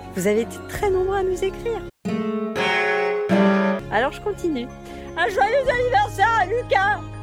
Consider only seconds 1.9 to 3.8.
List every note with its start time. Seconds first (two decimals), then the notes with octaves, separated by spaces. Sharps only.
2.05 G#3 A3
2.56 C3 F#3 G#4 C5
3.29 A2 C#3 G3 E4 D5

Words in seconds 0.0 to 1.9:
Vous avez été très nombreux à nous écrire.